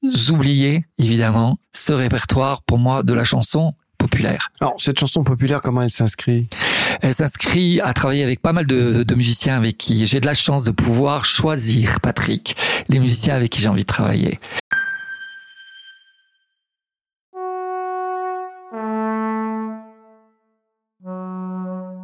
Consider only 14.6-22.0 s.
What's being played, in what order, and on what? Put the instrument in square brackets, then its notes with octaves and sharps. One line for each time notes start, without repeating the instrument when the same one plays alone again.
[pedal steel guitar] G6
[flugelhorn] F#4
A3
[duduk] F#3